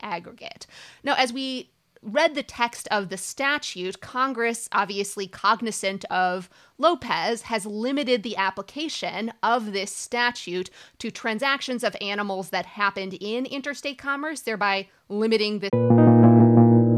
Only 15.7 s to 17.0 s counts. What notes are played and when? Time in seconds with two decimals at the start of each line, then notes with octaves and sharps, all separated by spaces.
15.73 A#2 B4
15.90 A#2
15.98 D#4
16.07 A#2
16.23 A#2 E4
16.40 A#2
16.57 A#2